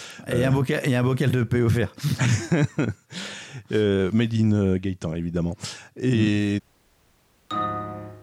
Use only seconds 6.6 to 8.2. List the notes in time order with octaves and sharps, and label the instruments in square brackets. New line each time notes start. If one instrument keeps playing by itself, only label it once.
[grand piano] D2 G#2 F3 [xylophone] D#6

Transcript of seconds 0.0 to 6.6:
Et, un bocal, et un bocal de paix offert. Euh, made in euh, Gaëtan, évidemment. Et